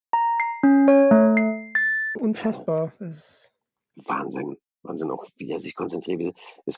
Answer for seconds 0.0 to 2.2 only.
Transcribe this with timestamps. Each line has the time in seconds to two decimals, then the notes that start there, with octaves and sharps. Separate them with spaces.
0.13 A#5
0.40 C7
0.63 C#4
0.88 C#5
1.11 A3
1.37 C7
1.75 A6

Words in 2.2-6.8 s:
unfassbar. Ja. Wahnsinn. Wahnsinn auch, wie er sich konzentriert. Es